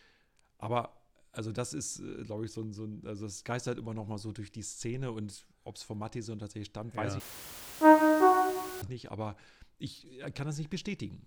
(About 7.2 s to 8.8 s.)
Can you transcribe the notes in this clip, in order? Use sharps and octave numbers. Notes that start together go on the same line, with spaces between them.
D#4
F#4